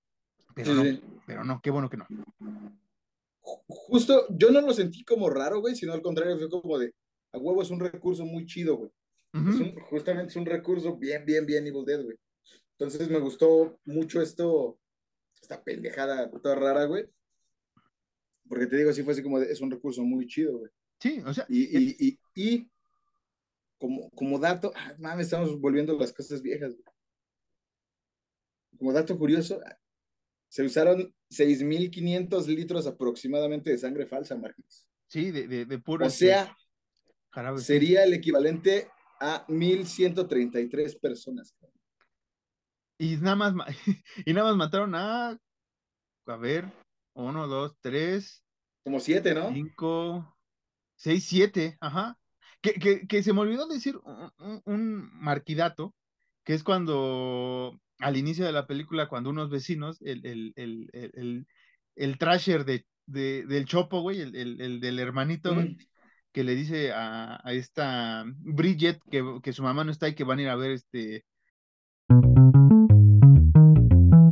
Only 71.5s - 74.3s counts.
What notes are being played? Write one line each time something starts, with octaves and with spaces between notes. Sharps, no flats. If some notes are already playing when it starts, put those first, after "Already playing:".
B2
B1
C3
C#3
A3
G#2
C#3
D#2
D#3
A#1
F2
E3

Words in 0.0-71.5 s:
pero Sí, no, sí. pero no, qué bueno que no. Ju- Justo, yo no lo sentí como raro, güey, sino al contrario, fue como de, a huevo es un recurso muy chido, güey. Es Ujú. un- justamente es un recurso bien, bien, bien Evil Dead, güey. Entonces me gustó mucho esto, esta pendejada toda rara, güey. Porque te digo, así fue así como de, es un recurso muy chido, güey. Sí, o sea, Y, y, y, y como, como dato, ah, mames, estamos volviendo las cosas viejas, como dato curioso, se usaron 6.500 litros aproximadamente de sangre falsa, Marqués. Sí, de, de, de puro. O sea, jarabe, sí. sería el equivalente a 1.133 personas. Y nada más, y nada más mataron a, a ver, uno, dos, tres, Como siete, ¿no? cinco, seis, siete, ajá. Que, que, que se me olvidó decir un, un- un marquidato, que es cuando al inicio de la película, cuando unos vecinos, el, el, el, el, el, el trasher de, de, del Chopo, güey, el, el, el del hermanito, güey, Mm. que le dice a, a esta Bridget que, que su mamá no está y que van a ir a ver este